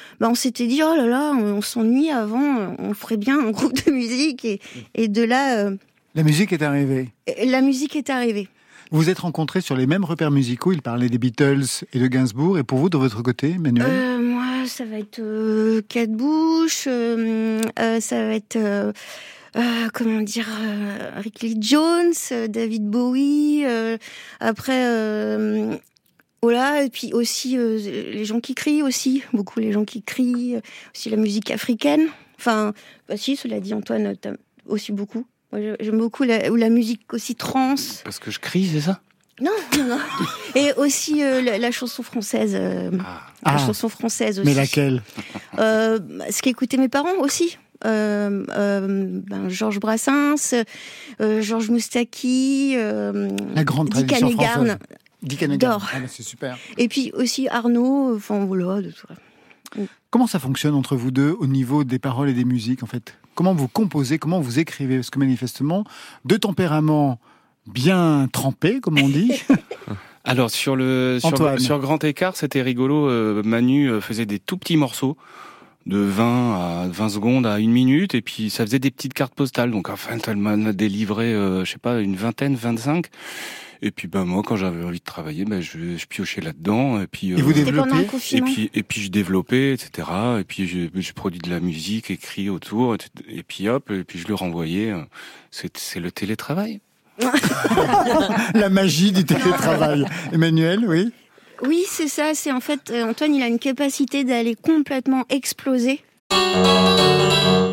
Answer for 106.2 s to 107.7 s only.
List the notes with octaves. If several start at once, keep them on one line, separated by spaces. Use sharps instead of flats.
G3 D4 F#4
F#2
C#4 E4
F#2
G4
D3 D4 F#4
G3
E4 G4
F#2